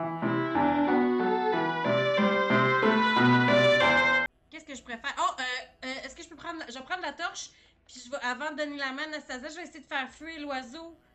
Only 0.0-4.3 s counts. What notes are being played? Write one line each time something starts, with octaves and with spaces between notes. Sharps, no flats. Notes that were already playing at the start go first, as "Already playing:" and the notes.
Already playing: E3
C3 E4
E2 D4
B3 F#4
F#3 A4
E3 B4
C3 D5
G3 C5
C3
A3 B4
B2
C3 D5
E2 C5